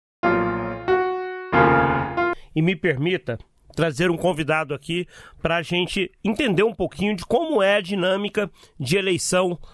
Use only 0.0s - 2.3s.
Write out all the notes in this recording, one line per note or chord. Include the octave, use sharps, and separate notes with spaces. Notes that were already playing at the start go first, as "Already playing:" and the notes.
B1 A#2 F3 A#3 F4
F#4
F1 D#2 C#3 F3 F4
F4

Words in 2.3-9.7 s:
e me permita trazer um convidado aqui para a gente entender um pouquinho de como é a dinâmica de eleição